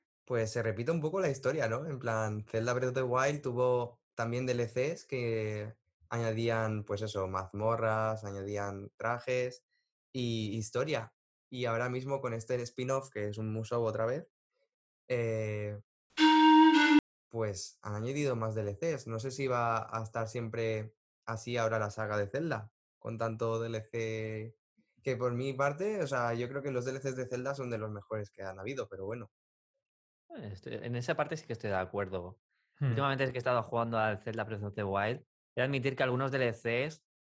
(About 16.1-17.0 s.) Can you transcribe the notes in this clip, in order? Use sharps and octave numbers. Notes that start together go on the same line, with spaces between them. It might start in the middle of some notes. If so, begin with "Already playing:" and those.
D#4
D4